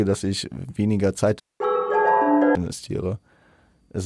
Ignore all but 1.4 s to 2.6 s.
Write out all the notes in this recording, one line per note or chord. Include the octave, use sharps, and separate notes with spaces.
G#4 B4 G5 G#5 C#6 E6
A#4
G#4 D5 F#5 G#5 A5
C5 E5 A5 B5
D4
B4 C5 D5 F#5